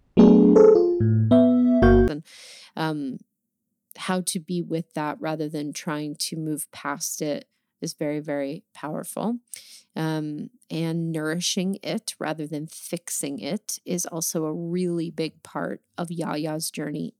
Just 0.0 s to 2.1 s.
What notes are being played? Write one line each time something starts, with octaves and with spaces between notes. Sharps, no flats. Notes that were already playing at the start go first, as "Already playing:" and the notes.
F#3 A3 B3 D4 G#4
G#4 A4 C5
F4
A2
B3 E5
G1 A#3 F#4 F5 C#6 G6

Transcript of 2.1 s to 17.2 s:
And um, how to be with that rather than trying to move past it is very, very powerful. Um, and nourishing it rather than fixing it is also a really big part of Yaya's journey.